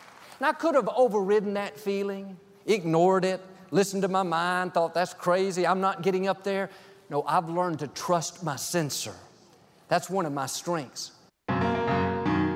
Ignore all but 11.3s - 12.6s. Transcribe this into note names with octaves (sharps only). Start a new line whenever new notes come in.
F#2 C#3 C4
A#3
A#3
F#2 C#3
F#2 D#3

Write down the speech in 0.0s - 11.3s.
And I could have overridden that feeling, ignored it, listened to my mind, thought that's crazy, I'm not getting up there. No, I've learned to trust my sensor. That's one of my strengths.